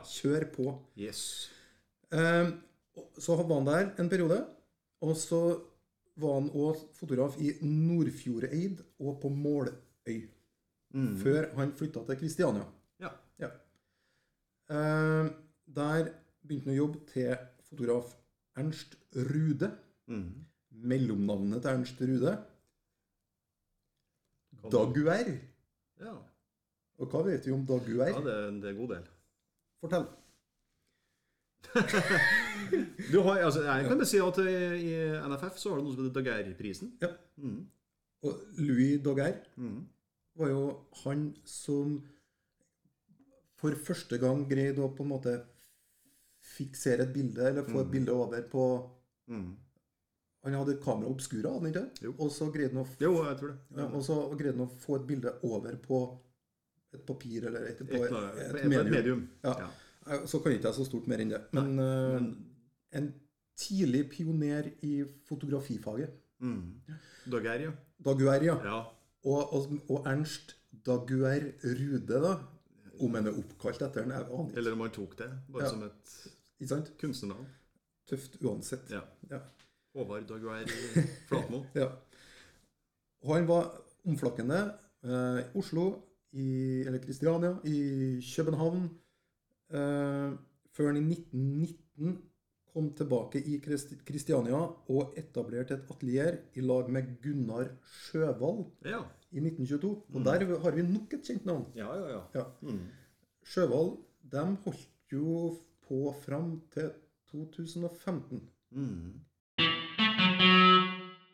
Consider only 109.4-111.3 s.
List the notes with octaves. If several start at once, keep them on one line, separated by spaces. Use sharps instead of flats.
E3
A3
F#3
F#3